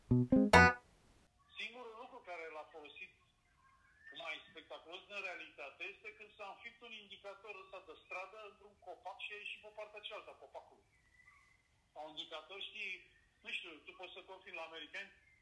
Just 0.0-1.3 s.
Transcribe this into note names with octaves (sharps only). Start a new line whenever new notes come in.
B2
G#3 C4
F2 B2 B3